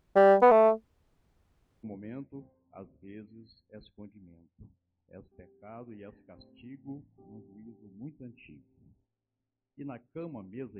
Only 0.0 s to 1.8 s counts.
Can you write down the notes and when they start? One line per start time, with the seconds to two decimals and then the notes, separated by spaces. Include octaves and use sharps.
0.16 G3
0.42 B3
0.51 A3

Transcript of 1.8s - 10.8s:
momento, às vezes é escondimento. É o pecado e é o castigo num juízo muito antigo. E na cama, mesa